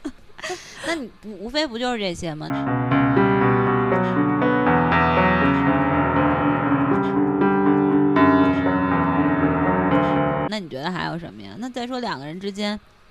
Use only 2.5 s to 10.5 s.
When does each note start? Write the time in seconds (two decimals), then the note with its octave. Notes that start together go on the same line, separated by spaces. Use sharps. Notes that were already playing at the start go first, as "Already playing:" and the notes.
Already playing: C#2
2.67 B2
2.91 C#2
3.17 G3
3.41 B2
3.67 B2
3.92 F#3
4.16 D3
4.42 B3
4.66 E2
4.92 E2
5.17 F#3
5.41 C#3
5.66 D2
5.91 E1
6.16 D2
6.42 E1
6.66 C#3
6.91 G3
7.16 D3
7.41 G3
7.66 D3
7.91 D3
8.16 F#2
8.41 E1
8.66 F#3
8.91 E2
9.16 D3
9.41 E1
9.66 F#3
9.91 D2
10.16 D2